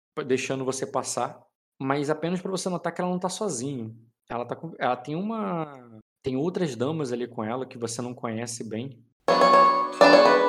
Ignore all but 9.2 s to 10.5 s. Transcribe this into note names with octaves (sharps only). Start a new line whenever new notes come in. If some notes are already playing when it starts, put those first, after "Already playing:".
F#3 B3 D4 C#5
C#5
C#5
G#3 B3 D4 D5
C#5
B4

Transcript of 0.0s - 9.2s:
deixando você passar, mas apenas para você notar que ela não tá sozinha. Ela, tá ela tem uma. Tem outras damas ali com ela que você não conhece bem.